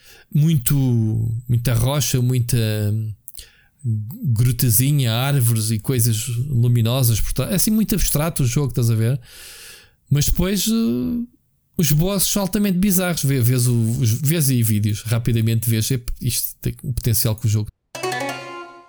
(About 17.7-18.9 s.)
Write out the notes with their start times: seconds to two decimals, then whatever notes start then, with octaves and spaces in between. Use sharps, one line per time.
17.95 E4
18.03 F#4
18.12 B3
18.20 C#4
18.29 F4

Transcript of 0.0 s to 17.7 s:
muito, muita rocha, muita grutazinha, árvores e coisas luminosas. Portanto, é assim muito abstrato o jogo, estás a ver? Mas depois uh, os bosses são altamente bizarros. Vês, vês, o, vês aí vídeos, rapidamente vês isto tem, o potencial que o jogo